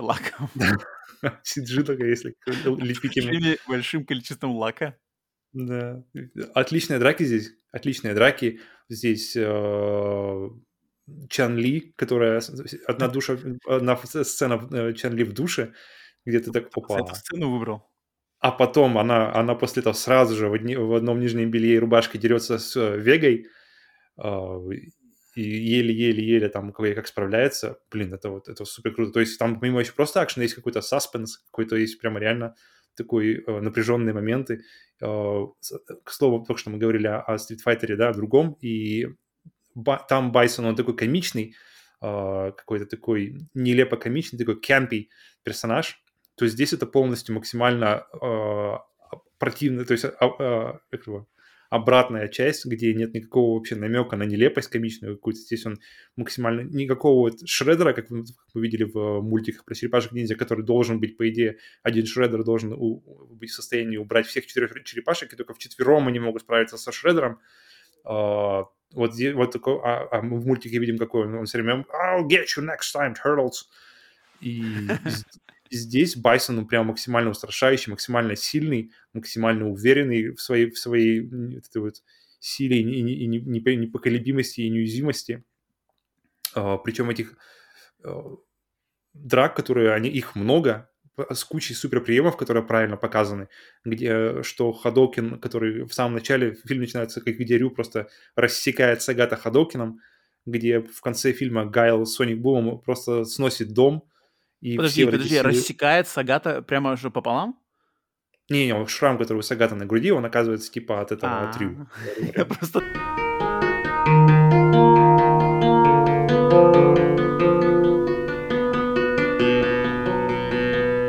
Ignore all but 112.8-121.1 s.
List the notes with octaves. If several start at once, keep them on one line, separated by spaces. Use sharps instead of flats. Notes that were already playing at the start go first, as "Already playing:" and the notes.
Already playing: F#4
D#4
A#4
G#3
F#4
D#4
D#3
D#3
F4
A#3
D#3
D#3
F4
A#3
D3
D3
B3
F3
D3
D3
B3
F3
B3
B3
F#4
D4
B3
B3
F#4
D4
B2
B2
B3
F#3
B2
B2
B3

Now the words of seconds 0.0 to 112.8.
лаком. CG только, если лепить большим количеством лака. Да. Отличные драки здесь. Отличные драки. Здесь э, Чан Ли, которая одна душа, одна сцена э, Чан Ли в душе, где ты так попал. Эту сцену выбрал. А потом она, она после этого сразу же в, одни, в одном нижнем белье и рубашке дерется с э, Вегой э, и еле-еле-еле там как справляется. Блин, это вот это супер круто. То есть там помимо еще просто акшена есть какой-то саспенс, какой-то есть прямо реально такой э, напряженные моменты. Э, к слову, только что мы говорили о, о Street Fighter, да, о другом, и ба- там Байсон, он такой комичный, э, какой-то такой нелепо комичный, такой кемпий персонаж, то здесь это полностью максимально э, противно, то есть э, э, обратная часть, где нет никакого вообще намека на нелепость комичную какую-то. Здесь он максимально... Никакого вот шредера, как мы, как мы видели в мультиках про черепашек ниндзя, который должен быть, по идее, один шредер должен у, быть в состоянии убрать всех четырех черепашек, и только вчетвером они могут справиться со шредером. Uh, вот, здесь, вот такой, а, а мы в мультике видим, какой он, он все время I'll get you next time, turtles. И здесь Байсон ну, прям максимально устрашающий, максимально сильный, максимально уверенный в своей, в своей этой вот силе и, и, и непоколебимости и неуязвимости. А, причем этих а, драк, которые они, их много, с кучей суперприемов, которые правильно показаны, где что Хадокин, который в самом начале фильм начинается, как где Рю просто рассекает Сагата Хадокином, где в конце фильма Гайл Соник Бумом просто сносит дом, и подожди, подожди, силы... рассекает Сагата прямо же пополам? Не-не, шрам, который у Сагата на груди, он оказывается типа от этого, от Рю. Я просто